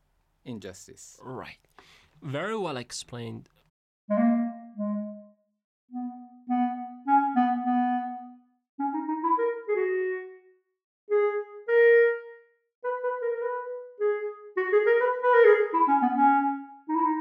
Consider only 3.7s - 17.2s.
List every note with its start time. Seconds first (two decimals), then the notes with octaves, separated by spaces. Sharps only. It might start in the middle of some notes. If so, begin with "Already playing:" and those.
4.10 G#3
4.17 A#3
4.76 G#3
5.91 B3
6.49 B3
7.07 C#4
7.36 B3
7.64 B3
8.79 C#4
8.94 D#4
9.08 D#4
9.23 E4
9.38 A#4
9.68 G#4
9.75 F#4
11.11 G#4
11.68 A#4
12.84 B4
13.04 B4
13.22 A#4
13.35 A#4
13.41 B4
14.00 G#4
14.57 F#4
14.72 G#4
14.86 A#4
15.00 B4
15.22 B4
15.34 A#4
15.44 G#4
15.73 E4
15.88 C#4
16.02 B3
16.16 C#4
16.89 D#4
16.95 E4
17.03 D#4